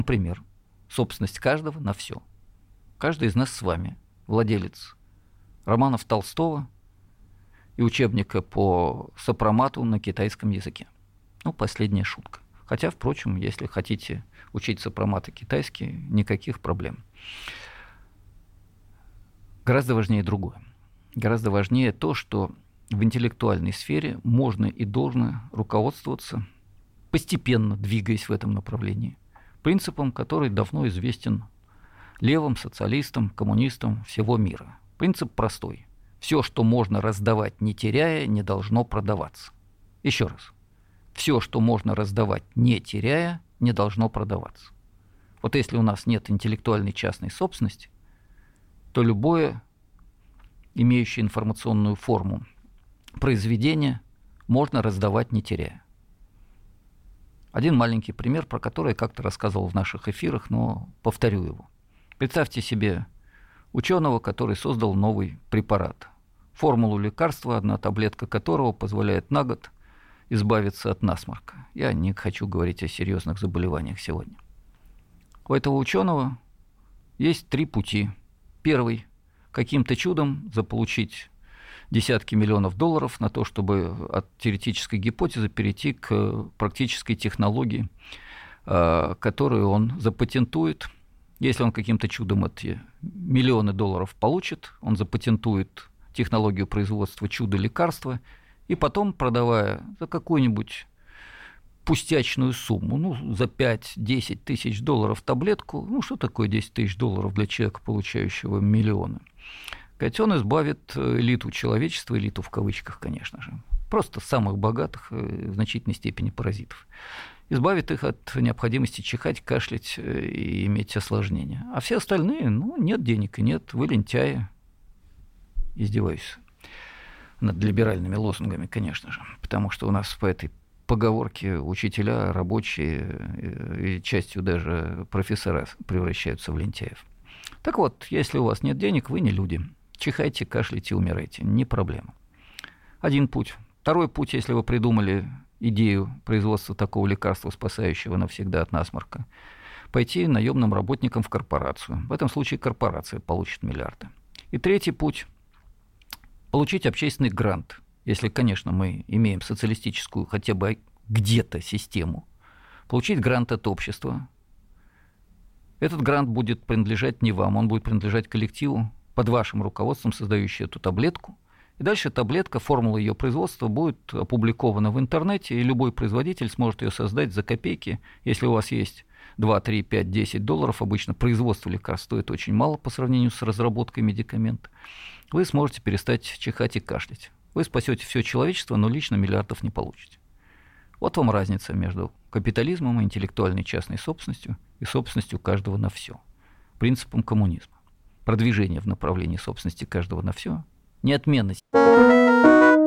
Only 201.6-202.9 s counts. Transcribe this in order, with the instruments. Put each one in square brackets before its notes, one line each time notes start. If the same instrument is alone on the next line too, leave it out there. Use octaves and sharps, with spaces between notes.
[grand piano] A#3 [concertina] C#4
[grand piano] A#3
[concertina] A#4
[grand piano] B3
[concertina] E5
A#4
[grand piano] D#4 [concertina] F#4
[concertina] B4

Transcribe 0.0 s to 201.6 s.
пример. Собственность каждого на все. Каждый из нас с вами владелец романов Толстого– и учебника по сопромату на китайском языке. Ну, последняя шутка. Хотя, впрочем, если хотите учить сопроматы китайский, никаких проблем. Гораздо важнее другое. Гораздо важнее то, что в интеллектуальной сфере можно и должно руководствоваться, постепенно двигаясь в этом направлении, принципом, который давно известен левым социалистам, коммунистам всего мира. Принцип простой. Все, что можно раздавать, не теряя, не должно продаваться. Еще раз. Все, что можно раздавать, не теряя, не должно продаваться. Вот если у нас нет интеллектуальной частной собственности, то любое имеющее информационную форму произведение можно раздавать, не теряя. Один маленький пример, про который я как-то рассказывал в наших эфирах, но повторю его. Представьте себе ученого, который создал новый препарат. Формулу лекарства, одна таблетка которого позволяет на год избавиться от насморка. Я не хочу говорить о серьезных заболеваниях сегодня. У этого ученого есть три пути. Первый– каким-то чудом заполучить десятки миллионов долларов на то, чтобы от теоретической гипотезы перейти к практической технологии, а, которую он запатентует– если он каким-то чудом эти миллионы долларов получит, он запатентует технологию производства чудо-лекарства, и потом, продавая за какую-нибудь пустячную сумму, ну, за 5-10 тысяч долларов таблетку, ну, что такое 10 тысяч долларов для человека, получающего миллионы? Ведь избавит элиту человечества, элиту в кавычках, конечно же, просто самых богатых, э, в значительной степени паразитов избавит их от необходимости чихать, кашлять э, и иметь осложнения. А все остальные, ну, нет денег и нет, вы лентяи. Издеваюсь над либеральными лозунгами, конечно же, потому что у нас по этой поговорке учителя, рабочие э, и частью даже профессора превращаются в лентяев. Так вот, если у вас нет денег, вы не люди. Чихайте, кашляйте, умирайте. Не проблема. Один путь. Второй путь, если вы придумали идею производства такого лекарства, спасающего навсегда от насморка, пойти наемным работникам в корпорацию. В этом случае корпорация получит миллиарды. И третий путь– получить общественный грант, если, конечно, мы имеем социалистическую хотя бы где-то систему, получить грант от общества. Этот грант будет принадлежать не вам, он будет принадлежать коллективу, под вашим руководством, создающий эту таблетку. И дальше таблетка, формула ее производства будет опубликована в интернете, и любой производитель сможет ее создать за копейки, если у вас есть 2, 3, 5, 10 долларов, обычно производство лекарств стоит очень мало по сравнению с разработкой медикамента, вы сможете перестать чихать и кашлять. Вы спасете все человечество, но лично миллиардов не получите. Вот вам разница между капитализмом интеллектуальной частной собственностью и собственностью каждого на все. Принципом коммунизма. Продвижение в направлении собственности каждого на все. Не отменность